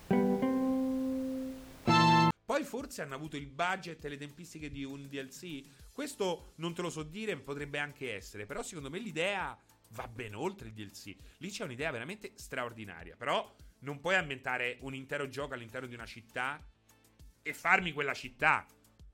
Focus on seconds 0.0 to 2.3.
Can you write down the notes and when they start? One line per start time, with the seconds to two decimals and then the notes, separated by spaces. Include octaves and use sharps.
0.11 G3 B3
0.42 C4
1.88 A#2 E3 A5 C6 E6